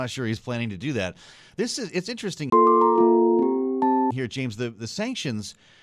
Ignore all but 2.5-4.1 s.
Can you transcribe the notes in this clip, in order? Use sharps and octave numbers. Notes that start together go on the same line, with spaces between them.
A#3 F4 A4 C6
D6
A#5
A#3 F4 A4
C4 G4
C4 G4 A5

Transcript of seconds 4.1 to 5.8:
here, James. The the sanctions.